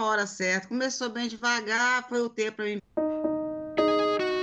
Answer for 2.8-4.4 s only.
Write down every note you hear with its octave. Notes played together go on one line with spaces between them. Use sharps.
D#4
D#4
D#4 G#4
F#4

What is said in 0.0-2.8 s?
uma hora certa. Começou bem devagar, foi o tempo para mim